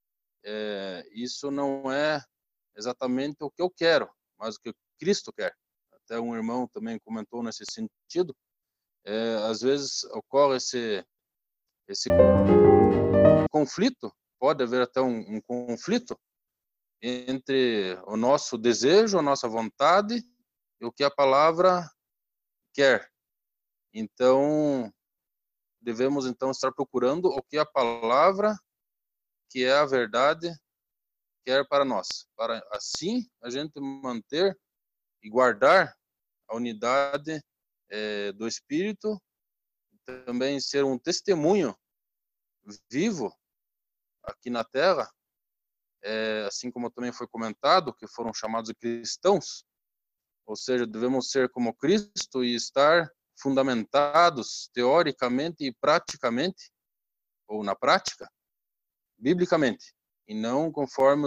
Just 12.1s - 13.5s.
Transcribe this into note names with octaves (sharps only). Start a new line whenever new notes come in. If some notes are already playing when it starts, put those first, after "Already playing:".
Already playing: F2 D5
G3 C5
G2
F3 G#4
G2 G4
A#3
G1
G2 D5
D#3 D#5